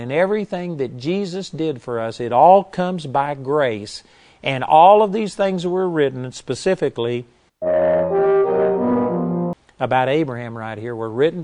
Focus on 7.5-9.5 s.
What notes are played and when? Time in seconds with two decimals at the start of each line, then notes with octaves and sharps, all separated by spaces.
7.63 F2 C#5 D#5
8.12 G4
8.45 C3 F#3 A#4 D#5
8.78 G2 A#2 B3
9.10 F3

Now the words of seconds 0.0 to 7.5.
and everything that Jesus did for us. It all comes by grace. And all of these things were written specifically